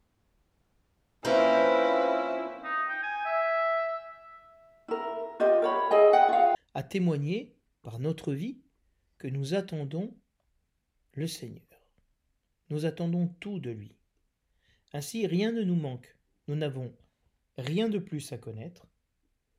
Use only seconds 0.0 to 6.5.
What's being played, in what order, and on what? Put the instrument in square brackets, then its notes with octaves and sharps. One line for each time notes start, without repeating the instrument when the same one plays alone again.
[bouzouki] F3 A#3 [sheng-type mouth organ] C4 C#4 [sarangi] E4 [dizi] B4
[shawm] D#4
G5
G#5
E5
[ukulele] E4 A#4
F4 G4 D#5
A#4 C#5 B5
E4 G#4 D#5 G#5
F#5 G5
F4 F5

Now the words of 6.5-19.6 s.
à témoigner par notre vie que nous attendons le Seigneur. Nous attendons tout de lui. Ainsi rien ne nous manque, nous n'avons rien de plus à connaître,